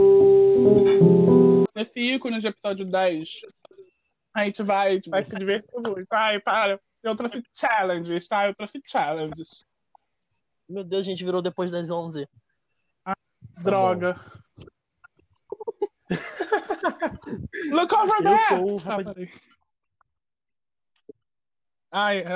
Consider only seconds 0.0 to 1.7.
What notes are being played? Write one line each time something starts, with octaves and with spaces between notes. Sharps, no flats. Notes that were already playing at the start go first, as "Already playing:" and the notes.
Already playing: G3
G3
B3
G#3
G3
F3 G#3
G3 B3